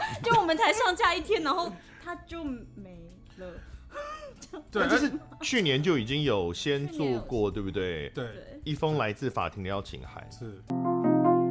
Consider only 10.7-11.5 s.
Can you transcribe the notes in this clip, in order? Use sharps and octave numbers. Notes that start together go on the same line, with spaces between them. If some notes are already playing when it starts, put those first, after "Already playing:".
Already playing: C3 F3
F4
C3 F3 D#4
F4